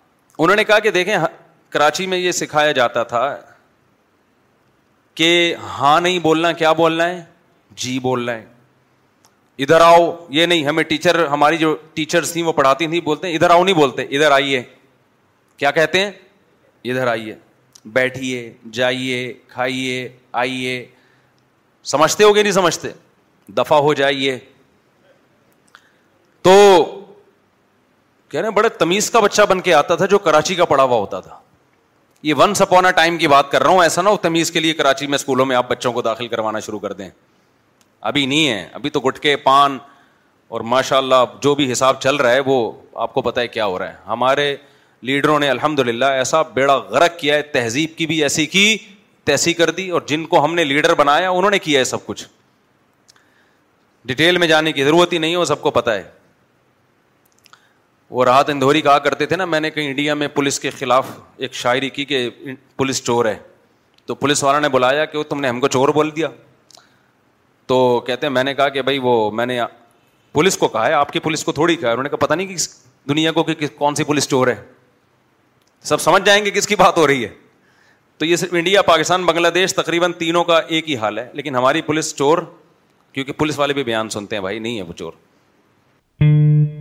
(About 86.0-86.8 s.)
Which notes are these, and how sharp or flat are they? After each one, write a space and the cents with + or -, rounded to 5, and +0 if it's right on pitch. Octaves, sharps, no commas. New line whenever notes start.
D3 +35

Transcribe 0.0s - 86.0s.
انہوں نے کہا کہ دیکھیں کراچی میں یہ سکھایا جاتا تھا کہ ہاں نہیں بولنا کیا بولنا ہے جی بولنا ہے ادھر آؤ یہ نہیں ہمیں ٹیچر ہماری جو ٹیچرس تھیں وہ پڑھاتی تھیں بولتے ہیں ادھر آؤ نہیں بولتے ادھر آئیے کیا کہتے ہیں ادھر آئیے بیٹھیے جائیے کھائیے آئیے سمجھتے ہو گے نہیں سمجھتے دفاع ہو جائیے تو کہہ رہے ہیں بڑے تمیز کا بچہ بن کے آتا تھا جو کراچی کا پڑا ہوا ہوتا تھا یہ ون سپونا ٹائم کی بات کر رہا ہوں ایسا نہ ہو تمیز کے لیے کراچی میں اسکولوں میں آپ بچوں کو داخل کروانا شروع کر دیں ابھی نہیں ہے ابھی تو گٹکے پان اور ماشاء اللہ جو بھی حساب چل رہا ہے وہ آپ کو پتا ہے کیا ہو رہا ہے ہمارے لیڈروں نے الحمد للہ ایسا بیڑا غرق کیا ہے تہذیب کی بھی ایسی کی تیسی کر دی اور جن کو ہم نے لیڈر بنایا انہوں نے کیا ہے سب کچھ ڈیٹیل میں جانے کی ضرورت ہی نہیں ہے سب کو پتا ہے وہ رات اندھوری کہا کرتے تھے نا میں نے کہیں انڈیا میں پولیس کے خلاف ایک شاعری کی کہ پولیس چور ہے تو پولیس والا نے بلایا کہ وہ تم نے ہم کو چور بول دیا تو کہتے ہیں میں نے کہا کہ بھائی وہ میں نے پولیس کو کہا ہے آپ کی پولیس کو تھوڑی کہا ہے انہوں نے کہا پتا نہیں کہ دنیا کو کہ کون سی پولیس چور ہے سب سمجھ جائیں گے کس کی بات ہو رہی ہے تو یہ صرف انڈیا پاکستان بنگلہ دیش تقریباً تینوں کا ایک ہی حال ہے لیکن ہماری پولیس چور کیونکہ پولیس والے بھی بیان سنتے ہیں بھائی نہیں ہے وہ چور